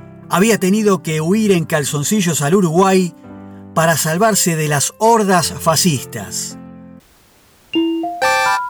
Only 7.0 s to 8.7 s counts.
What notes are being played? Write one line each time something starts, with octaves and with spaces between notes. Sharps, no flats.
E4 F7
F5
C5 G5 A5 D6
B5 F6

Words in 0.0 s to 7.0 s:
había tenido que huir en calzoncillos al Uruguay para salvarse de las hordas fascistas.